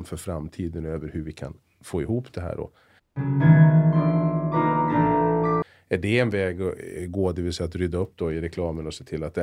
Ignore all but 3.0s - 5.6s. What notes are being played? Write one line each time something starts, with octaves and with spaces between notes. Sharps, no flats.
C#3 F#3
G#1 D#3 E3 B3 G#6 A6
F3 D4 E4 C6
A#3 D#4 F4 B4 A#5 D6
A1 A3 D4 A5 A#5 B6
D6 B6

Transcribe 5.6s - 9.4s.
är det en väg att gå, det vill säga att rydda upp då i reklamen och se till att det